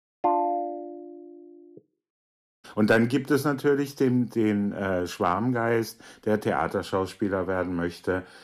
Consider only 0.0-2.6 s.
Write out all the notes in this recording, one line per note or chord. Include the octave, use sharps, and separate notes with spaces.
D4 F4